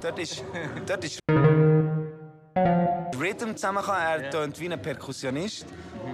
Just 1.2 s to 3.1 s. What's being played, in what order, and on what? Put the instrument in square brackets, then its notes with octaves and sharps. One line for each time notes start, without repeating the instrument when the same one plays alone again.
[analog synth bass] D#3
C#3
D#3
F#3
F3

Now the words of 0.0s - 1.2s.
dort ist, dort ist